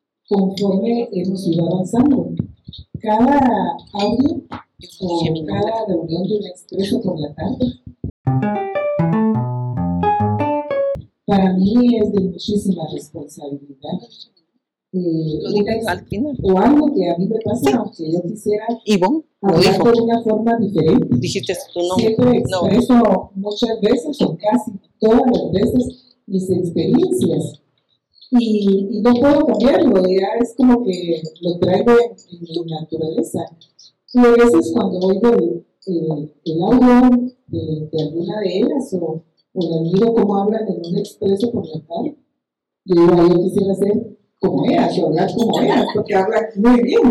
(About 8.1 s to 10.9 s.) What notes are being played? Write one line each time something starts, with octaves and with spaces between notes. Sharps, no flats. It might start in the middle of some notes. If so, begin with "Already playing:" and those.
C3
G#3
G4
D5
E3
A3
B2
F2
G#4
G#2
D4
C#5